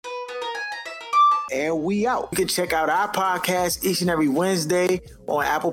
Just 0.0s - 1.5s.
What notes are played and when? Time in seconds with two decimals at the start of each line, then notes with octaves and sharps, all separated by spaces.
0.04 B4
0.28 B3
0.42 A#4
0.55 G#5
0.72 A#5
0.85 E5
1.01 A#4
1.13 D6
1.31 A5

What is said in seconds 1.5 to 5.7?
and we out. You can check out our podcast each and every Wednesday on Apple